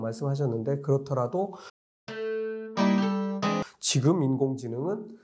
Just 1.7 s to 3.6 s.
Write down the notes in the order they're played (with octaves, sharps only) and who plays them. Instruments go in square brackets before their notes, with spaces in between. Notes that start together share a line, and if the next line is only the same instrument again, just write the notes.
[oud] A3
[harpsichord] G3 [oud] A#3 D#4 E4
[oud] G4 A4
[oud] E3 C4 D4 [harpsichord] G#3